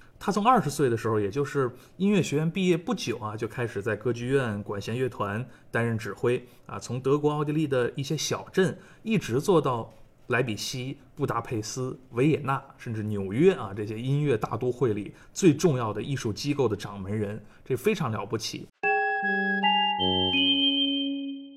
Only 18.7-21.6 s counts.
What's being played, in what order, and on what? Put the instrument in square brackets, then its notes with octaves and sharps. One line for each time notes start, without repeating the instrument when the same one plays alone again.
[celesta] G#4 G5 E7 [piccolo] G#6
[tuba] G3 [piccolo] G#6
[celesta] G#5 A5 B6 [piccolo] F7
[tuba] F#2 [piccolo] G7
[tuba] C#4 [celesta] D#7 F#7